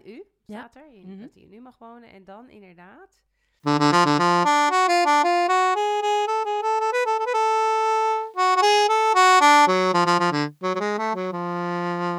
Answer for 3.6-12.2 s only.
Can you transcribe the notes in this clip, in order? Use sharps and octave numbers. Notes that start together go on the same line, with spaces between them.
D3
D3
F3
D3
F3
D4
F#4
F4
D4
F4
F#4
G#4
G#4
A4
G#4
A4
A4
B4
A4
A4
B4
A4
F#4
F#4
G#4
A4
F#4
D4
F#3
F3
F3
F3
D3
F#3
F#3
G#3
A3
F#3
F3